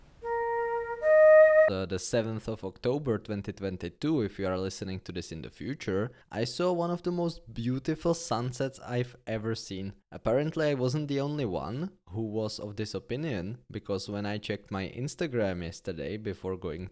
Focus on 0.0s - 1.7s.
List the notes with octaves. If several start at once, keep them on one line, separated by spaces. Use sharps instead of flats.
A#4
D#5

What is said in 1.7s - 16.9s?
uh, the 7th of October 2022, if you are listening to this in the future, I saw one of the most beautiful sunsets I've ever seen. Apparently, I wasn't the only one who was of this opinion, because when I checked my Instagram yesterday before going